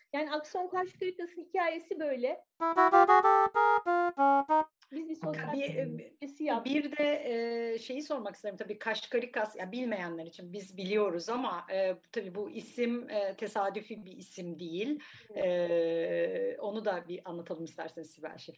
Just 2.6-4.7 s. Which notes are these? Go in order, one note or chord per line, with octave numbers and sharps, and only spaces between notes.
E4
E4 F#4
F4 G4
F#4 G#4
G4 A4
G#4 A#4
F4
C#4
D#4